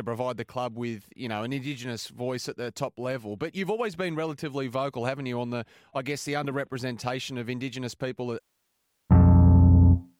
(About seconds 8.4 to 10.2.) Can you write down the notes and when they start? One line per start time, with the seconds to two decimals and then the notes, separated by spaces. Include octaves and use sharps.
9.11 B1 F2